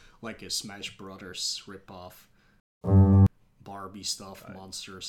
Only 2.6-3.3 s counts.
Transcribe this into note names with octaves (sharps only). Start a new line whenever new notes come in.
G2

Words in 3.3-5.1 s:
Barbie stuff, monsters.